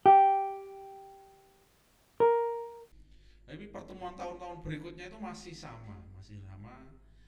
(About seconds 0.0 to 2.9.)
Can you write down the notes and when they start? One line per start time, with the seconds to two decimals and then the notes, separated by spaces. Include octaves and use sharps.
0.06 G4
2.20 A#4